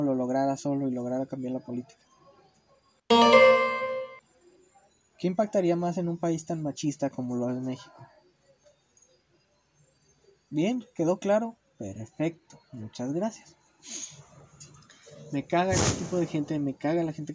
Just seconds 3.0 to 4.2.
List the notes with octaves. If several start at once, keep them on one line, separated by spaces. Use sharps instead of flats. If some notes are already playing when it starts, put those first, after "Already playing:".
A#3
D5
C5